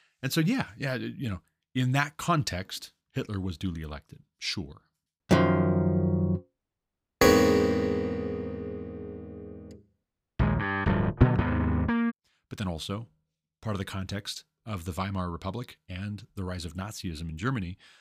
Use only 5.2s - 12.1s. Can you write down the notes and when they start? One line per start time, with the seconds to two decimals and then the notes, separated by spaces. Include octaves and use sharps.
5.31 F#2 D#3 F3
7.22 E2 G#2 A#3 C4 B4 C#5
10.39 A#1 D#2 G#3
10.59 G2
10.86 D1 G2 F3
11.21 A#2 D3 F#3 B3
11.38 D#2 G#2 C3 B3
11.88 A#3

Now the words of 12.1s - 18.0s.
But then also, part of the context of the Weimar Republic and the rise of Nazism in Germany